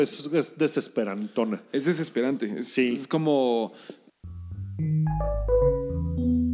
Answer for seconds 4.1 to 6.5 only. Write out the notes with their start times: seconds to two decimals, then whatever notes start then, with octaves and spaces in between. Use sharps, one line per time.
4.24 F2
4.51 G2
4.79 D#3
5.07 G#1 G#5
5.20 D5
5.34 G#1
5.48 B4
5.62 C#3 B4
5.89 E2
6.18 B3